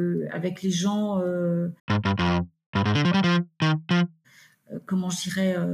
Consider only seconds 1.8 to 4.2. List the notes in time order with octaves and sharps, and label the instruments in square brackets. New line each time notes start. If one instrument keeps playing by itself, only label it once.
[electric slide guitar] G#2
G2
F2
G2
G#2
D3
F3
G3
F3
D#3
F3